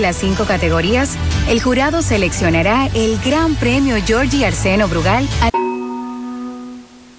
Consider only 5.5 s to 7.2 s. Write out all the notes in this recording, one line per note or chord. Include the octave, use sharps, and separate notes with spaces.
B3 F#4 A#5